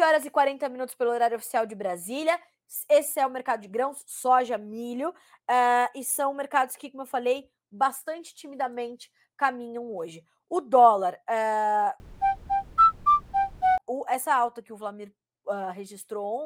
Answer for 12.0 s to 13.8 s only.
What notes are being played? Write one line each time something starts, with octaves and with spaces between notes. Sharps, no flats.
G5
G5
E6
D6
G5
F#5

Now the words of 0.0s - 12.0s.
horas e 40 minutos pelo horário oficial de Brasília. Esse é o mercado de grãos, soja, milho, uh, e são mercados que, como eu falei, bastante timidamente caminham hoje. O dólar, uh,